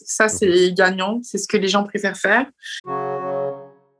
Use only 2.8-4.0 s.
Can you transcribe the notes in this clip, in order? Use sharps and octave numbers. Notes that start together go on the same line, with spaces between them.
C#3 F#3 F#4
C#3 F#3